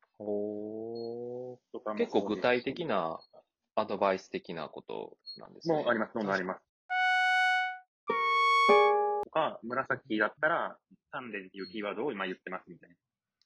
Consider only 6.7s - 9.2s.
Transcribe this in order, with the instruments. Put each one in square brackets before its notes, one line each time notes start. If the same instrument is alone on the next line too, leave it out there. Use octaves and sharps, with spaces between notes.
[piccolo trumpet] F#5
[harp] A#4 [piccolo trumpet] C#6
[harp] G#4 D5 G#5